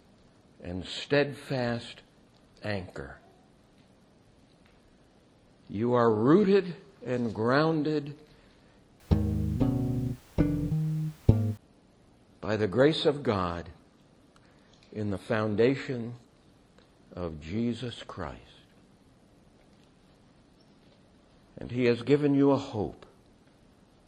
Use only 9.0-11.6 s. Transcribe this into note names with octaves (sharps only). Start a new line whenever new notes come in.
D#2 G#2 D#3
D1 B2 C#4
F1 D#3 E3 D4
D#3
G#2 A#3